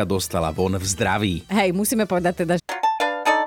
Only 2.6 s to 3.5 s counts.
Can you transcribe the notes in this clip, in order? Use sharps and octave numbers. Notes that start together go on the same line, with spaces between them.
F#3 F4
A5
D4 B4 F5
D3 D#4 A4 D5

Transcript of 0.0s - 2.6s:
dostala von v zdraví. Hej, musíme povedať teda,